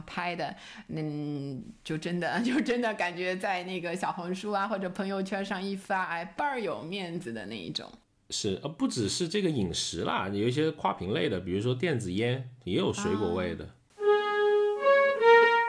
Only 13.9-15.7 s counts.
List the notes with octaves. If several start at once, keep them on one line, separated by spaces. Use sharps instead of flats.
G#4
C#5
A#4